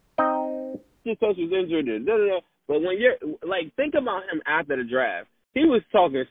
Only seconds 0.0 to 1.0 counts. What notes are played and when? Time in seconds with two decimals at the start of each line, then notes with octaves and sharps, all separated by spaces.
0.18 C4 D#4 D#5 G5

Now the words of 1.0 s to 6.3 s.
and such is injured, and da, da, da. but when you're like, think about him after the draft he was talking